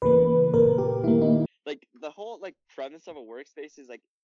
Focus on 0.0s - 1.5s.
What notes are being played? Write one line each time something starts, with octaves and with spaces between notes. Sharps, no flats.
C#3 E3 A#3 B4
A#2 A#3 A#4
G4
D#3 A#3 E4
D#4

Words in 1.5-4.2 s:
like the whole like premise of a workspace is like